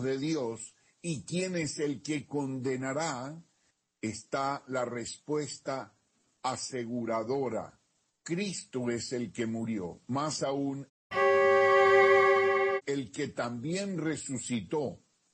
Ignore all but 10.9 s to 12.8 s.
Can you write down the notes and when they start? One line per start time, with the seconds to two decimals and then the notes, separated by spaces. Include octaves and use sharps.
11.12 G4 C#5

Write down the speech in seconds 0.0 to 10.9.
de Dios y quién es el que condenará? Está la respuesta aseguradora. Cristo es el que murió, más aún